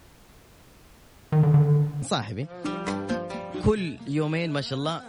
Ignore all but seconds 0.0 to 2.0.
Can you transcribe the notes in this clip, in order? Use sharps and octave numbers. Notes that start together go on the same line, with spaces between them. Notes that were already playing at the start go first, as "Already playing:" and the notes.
D#3
D3
D3